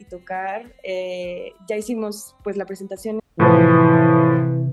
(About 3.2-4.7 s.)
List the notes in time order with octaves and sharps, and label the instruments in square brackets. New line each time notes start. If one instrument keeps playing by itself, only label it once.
[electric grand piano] A2 F3 [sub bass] C3 [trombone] E3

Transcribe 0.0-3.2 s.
y tocar. Eh, ya hicimos pues la presentación